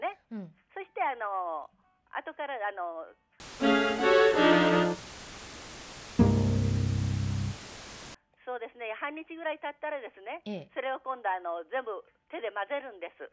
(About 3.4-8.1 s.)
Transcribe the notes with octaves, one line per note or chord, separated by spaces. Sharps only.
A3 C#4 G#4 F5
F#4 G4 A4 C#5 F#5
F3 D4 D#4 G#4 A4
C2 G2 G#3 A#3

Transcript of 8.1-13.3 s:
そうですね半日ぐらい経ったらですね、ええそれを今度あの全部手で混ぜるんです。